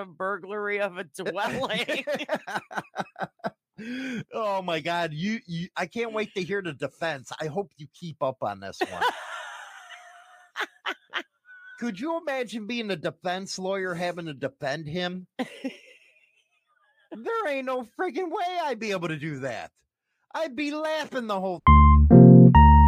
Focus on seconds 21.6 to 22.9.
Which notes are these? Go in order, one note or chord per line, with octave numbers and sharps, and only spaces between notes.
D2 C6
C3 F3 A#3
D2 A#5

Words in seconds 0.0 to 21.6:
of burglary of a dwelling. oh my god, you, you I can't wait to hear the defense. I hope you keep up on this one. Could you imagine being a defense lawyer having to defend him? there ain't no freaking way I'd be able to do that. I'd be laughing the whole